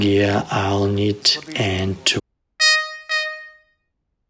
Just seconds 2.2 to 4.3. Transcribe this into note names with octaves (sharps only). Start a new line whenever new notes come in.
D#5
D#5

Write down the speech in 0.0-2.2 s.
gear I'll need and to